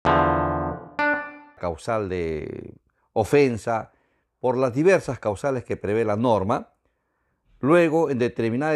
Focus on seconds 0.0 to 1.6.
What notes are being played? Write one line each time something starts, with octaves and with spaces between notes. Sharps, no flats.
E2 D3 F3
D4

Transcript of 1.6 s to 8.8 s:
causal de ofensa, por las diversas causales que prevé la norma. Luego, en determinada